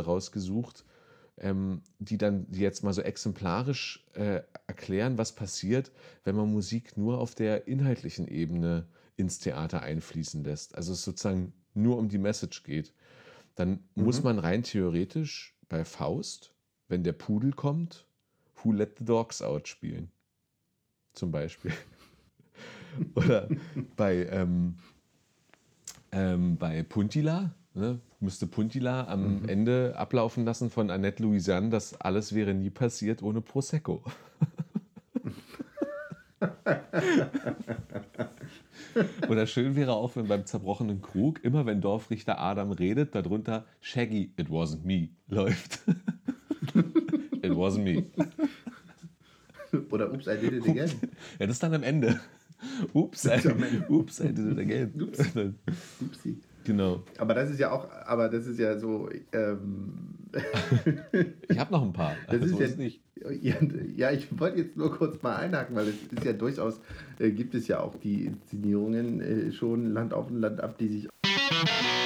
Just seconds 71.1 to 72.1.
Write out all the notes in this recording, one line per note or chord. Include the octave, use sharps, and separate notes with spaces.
G3
C#4
E3
A3 F5
F#3 B3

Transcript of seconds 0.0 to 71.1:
rausgesucht, ähm, die dann jetzt mal so exemplarisch äh, erklären, was passiert, wenn man Musik nur auf der inhaltlichen Ebene ins Theater einfließen lässt. Also es sozusagen nur um die Message geht. Dann mhm. muss man rein theoretisch bei Faust, wenn der Pudel kommt, Who Let the Dogs Out spielen. Zum Beispiel. Oder bei, ähm, ähm, bei Puntila, ne, müsste Puntila am mhm. Ende ablaufen lassen von Annette Louisanne, dass alles wäre nie passiert ohne Prosecco. Oder schön wäre auch, wenn beim zerbrochenen Krug, immer wenn Dorfrichter Adam redet, darunter Shaggy, it wasn't me, läuft. it wasn't me. Oder Oops, I did it again. Ja, das ist dann am Ende. Oops, I, oops, I did it again. Oops. Upsi. Genau. Aber das ist ja auch, aber das ist ja so. Ähm, ich habe noch ein paar. Das also ist ja, nicht. Ja, ja, ich wollte jetzt nur kurz mal einhaken, weil es ist ja durchaus, äh, gibt es ja auch die Inszenierungen äh, schon Land auf und Land ab, die sich